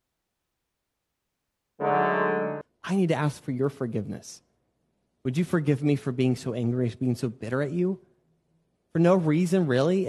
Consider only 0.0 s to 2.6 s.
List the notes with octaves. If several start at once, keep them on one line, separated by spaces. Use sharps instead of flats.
D3 F#3 G#3 A3 D#4